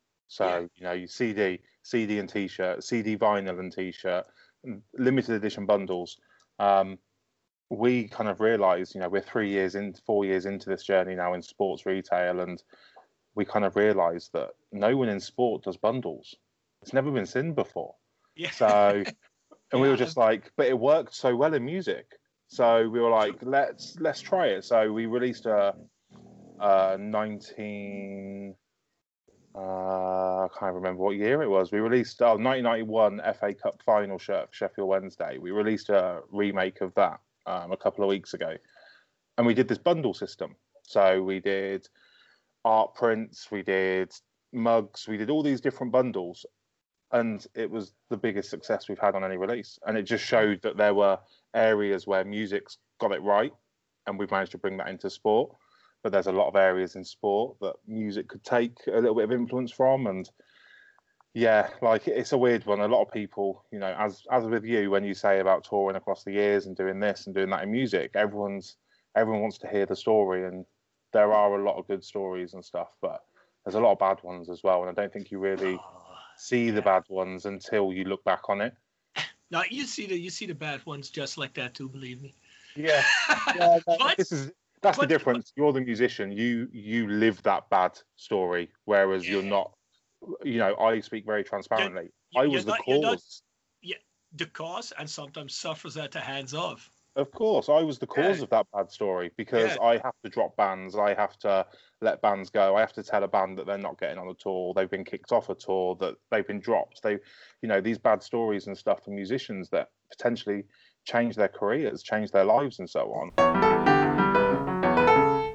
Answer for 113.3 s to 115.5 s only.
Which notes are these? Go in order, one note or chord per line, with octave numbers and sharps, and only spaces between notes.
E2 C#5
G3
A4
E2
D3 G4
E2
G3
E1 B4
C#3
F#3
E2 C#5
E1 B4
A4
C#3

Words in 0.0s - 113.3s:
So Yeah. you know you cd cd and t-shirt cd vinyl and t-shirt limited edition bundles. Um, we kind of realized you know we're three years in four years into this journey now in sports retail and we kind of realized that no one in sport does bundles. It's never been seen before. Yeah. so and we were just like but it worked so well in music. So we were like let's let's try it. So we released a, a 19 uh, I can't remember what year it was. We released our 1991 FA Cup final shirt for Sheffield Wednesday. We released a remake of that um, a couple of weeks ago, and we did this bundle system. So we did art prints, we did mugs, we did all these different bundles, and it was the biggest success we've had on any release. And it just showed that there were areas where music's got it right, and we've managed to bring that into sport but there's a lot of areas in sport that music could take a little bit of influence from. And yeah like it's a weird one. A lot of people you know as as with you when you say about touring across the years and doing this and doing that in music everyone's everyone wants to hear the story. And there are a lot of good stories and stuff but there's a lot of bad ones as well. And i don't think you really oh, see the bad ones until you look back on it. Now you see the you see the bad ones just like that too. Believe me. yeah, yeah this is that's but- the difference. You're the musician. You you live that bad story, whereas you're not. You know, I speak very transparently. You're- I was the not- you're not- cause. The cause and sometimes suffers at the hands of. Of course, I was the cause Yeah. of that bad story because Yeah. I have to drop bands. I have to let bands go. I have to tell a band that they're not getting on a tour. They've been kicked off a tour. That they've been dropped. They, you know, these bad stories and stuff for musicians that potentially change their careers, change their lives, and so on.